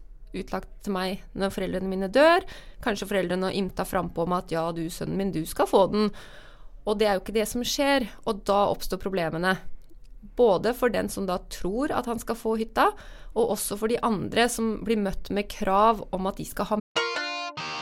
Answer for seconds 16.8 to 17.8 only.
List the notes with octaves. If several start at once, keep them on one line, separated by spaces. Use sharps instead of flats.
F4 A#4 C#6
D4 F4
D#3 G4